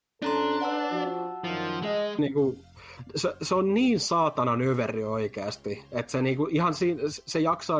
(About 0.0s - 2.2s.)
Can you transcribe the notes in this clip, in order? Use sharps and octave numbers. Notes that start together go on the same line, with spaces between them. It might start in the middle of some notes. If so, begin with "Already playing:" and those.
F2 C#4 D4 A4 A#5 C6
C#4 B4 D5 F#5 A5 E6
F3 F#4
F#2 D#3 F3
G#3 D#5